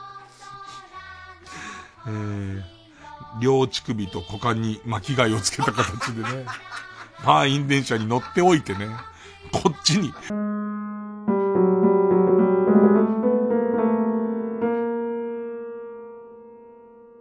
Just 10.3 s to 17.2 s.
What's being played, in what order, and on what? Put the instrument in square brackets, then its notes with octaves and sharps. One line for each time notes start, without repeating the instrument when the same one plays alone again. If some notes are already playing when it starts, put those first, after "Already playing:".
Already playing: [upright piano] G#3
G3
F#3
G3
F#3
F#3
G3
G#3
G3
G#3
A3
B3
A#3
A#3
A3
A#3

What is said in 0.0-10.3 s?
えー、両乳首と股間に巻き貝をつけた形でね、満員電車に乗っておいてね、こっちに、